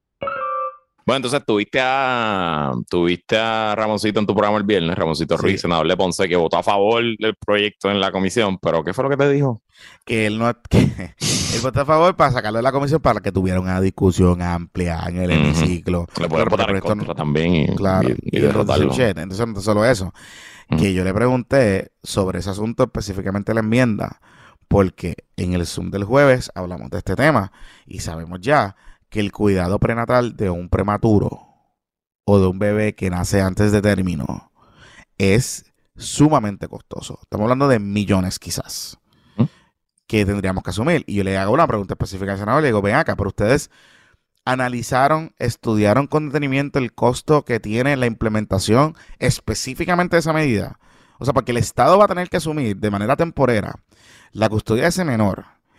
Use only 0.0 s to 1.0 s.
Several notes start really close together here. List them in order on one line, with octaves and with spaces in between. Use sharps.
C#5 E6 F6 C5 D6